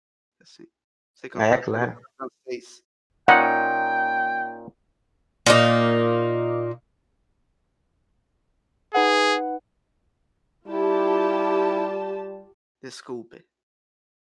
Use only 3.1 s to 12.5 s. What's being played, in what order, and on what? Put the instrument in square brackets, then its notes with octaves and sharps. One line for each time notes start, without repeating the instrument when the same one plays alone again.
[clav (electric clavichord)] A#2 C#4 D#4 [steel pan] F#5 [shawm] G5
[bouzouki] A#2 A#3 D#4
[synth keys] D#4 B4 F#5 [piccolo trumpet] G#4
[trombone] G3 [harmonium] E4 [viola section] F4 G4 A5